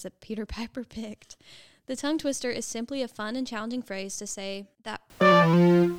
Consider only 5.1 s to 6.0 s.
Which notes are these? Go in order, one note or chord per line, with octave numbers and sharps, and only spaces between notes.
F#3 D5
F3
E3
F3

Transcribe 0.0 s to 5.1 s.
that Peter Piper picked. The tongue twister is simply a fun and challenging phrase to say that